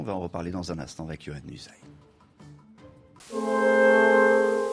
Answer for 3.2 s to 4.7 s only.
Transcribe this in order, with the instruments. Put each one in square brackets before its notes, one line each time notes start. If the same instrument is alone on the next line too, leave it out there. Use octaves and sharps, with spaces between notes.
[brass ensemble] A3 C4 G#4 A#4 C5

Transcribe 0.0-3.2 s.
va en reparler dans un instant avec Johan Nusaï.